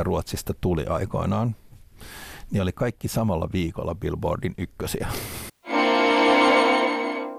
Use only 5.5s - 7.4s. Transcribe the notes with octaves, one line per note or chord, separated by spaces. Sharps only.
A#3 C4 D4 E4 F4 C#7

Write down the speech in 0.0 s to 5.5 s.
Ruotsista tuli aikoinaan, niin oli kaikki samalla viikolla Billboardin ykkösiä.